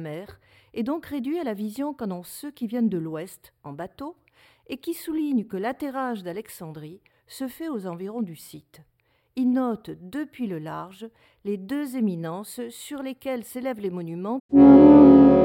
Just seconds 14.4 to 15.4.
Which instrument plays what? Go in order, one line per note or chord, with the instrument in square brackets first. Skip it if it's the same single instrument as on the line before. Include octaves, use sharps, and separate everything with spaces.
[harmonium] D2 C#3 F#3 [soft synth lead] C#4
[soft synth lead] D4
C#4